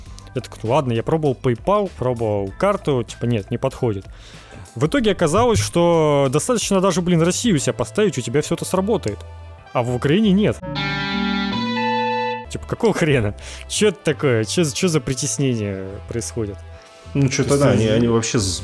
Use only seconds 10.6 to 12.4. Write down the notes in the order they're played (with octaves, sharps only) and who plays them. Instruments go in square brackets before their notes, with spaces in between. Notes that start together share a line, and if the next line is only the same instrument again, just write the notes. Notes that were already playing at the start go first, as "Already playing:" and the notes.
[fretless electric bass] A#1 D3 [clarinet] F#3
[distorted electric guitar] G3 [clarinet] C#4
[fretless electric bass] C2 A#3
[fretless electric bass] A#2 A#3 [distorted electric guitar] B4 B5
[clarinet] A5